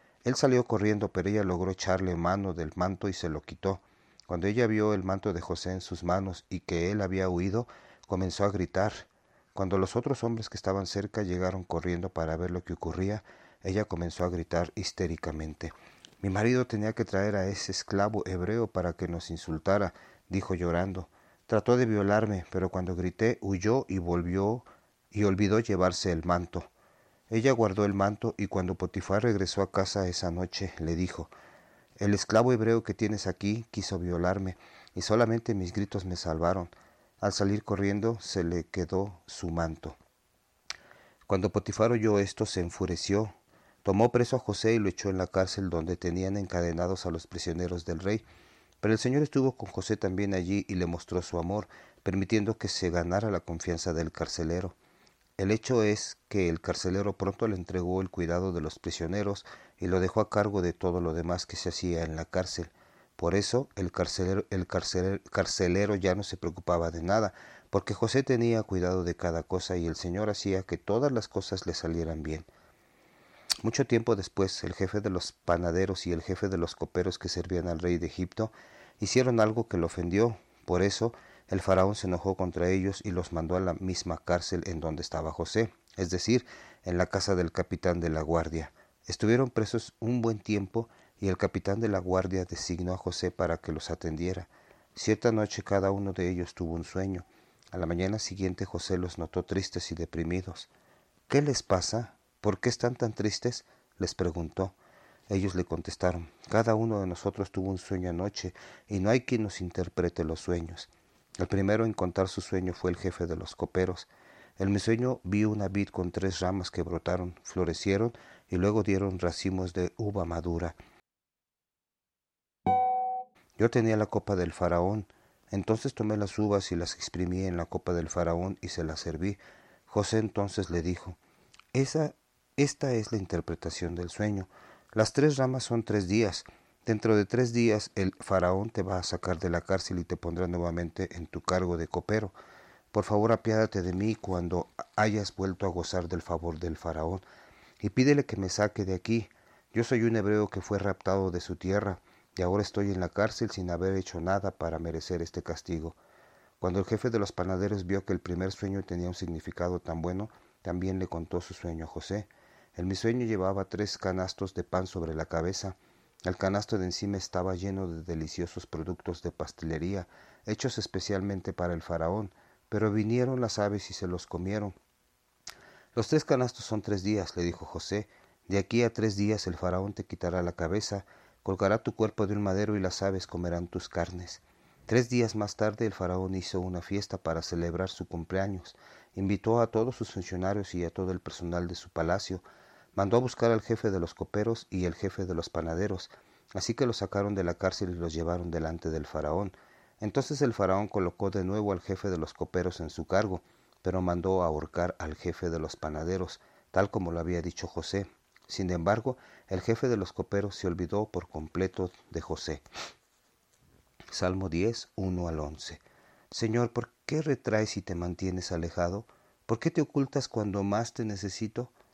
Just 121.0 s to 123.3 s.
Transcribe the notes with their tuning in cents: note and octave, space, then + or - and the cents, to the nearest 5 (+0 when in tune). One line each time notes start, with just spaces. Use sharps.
B4 +25 F#5 +35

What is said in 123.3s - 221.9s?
Yo tenía la copa del faraón, entonces tomé las uvas y las exprimí en la copa del faraón y se las serví. José entonces le dijo, Esa, esta es la interpretación del sueño. Las tres ramas son tres días. Dentro de tres días el faraón te va a sacar de la cárcel y te pondrá nuevamente en tu cargo de copero. Por favor, apiádate de mí cuando hayas vuelto a gozar del favor del faraón, y pídele que me saque de aquí. Yo soy un hebreo que fue raptado de su tierra y ahora estoy en la cárcel sin haber hecho nada para merecer este castigo. Cuando el jefe de los panaderos vio que el primer sueño tenía un significado tan bueno, también le contó su sueño a José. En mi sueño llevaba tres canastos de pan sobre la cabeza. El canasto de encima estaba lleno de deliciosos productos de pastelería, hechos especialmente para el faraón, pero vinieron las aves y se los comieron. Los tres canastos son tres días, le dijo José. De aquí a tres días el faraón te quitará la cabeza colgará tu cuerpo de un madero y las aves comerán tus carnes. Tres días más tarde el faraón hizo una fiesta para celebrar su cumpleaños. Invitó a todos sus funcionarios y a todo el personal de su palacio. mandó a buscar al jefe de los coperos y el jefe de los panaderos, así que los sacaron de la cárcel y los llevaron delante del faraón. Entonces el faraón colocó de nuevo al jefe de los coperos en su cargo, pero mandó ahorcar al jefe de los panaderos, tal como lo había dicho José. Sin embargo, el jefe de los coperos se olvidó por completo de José. Salmo 10, 1 al 11. Señor, ¿por qué retraes y te mantienes alejado? ¿Por qué te ocultas cuando más te necesito?